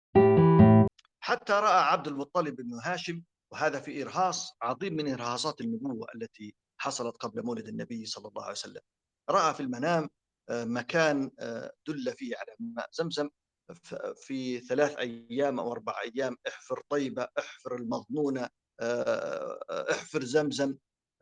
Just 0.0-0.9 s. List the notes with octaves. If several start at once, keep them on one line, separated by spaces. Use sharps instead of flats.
A2 G4
E3
A2